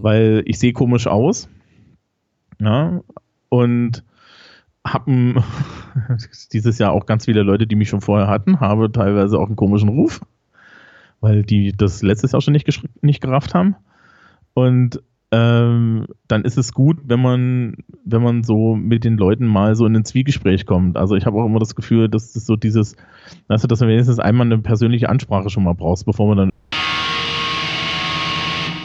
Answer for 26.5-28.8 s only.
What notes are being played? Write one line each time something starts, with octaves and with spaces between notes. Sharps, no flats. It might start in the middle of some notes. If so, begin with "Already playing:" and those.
E2 D#3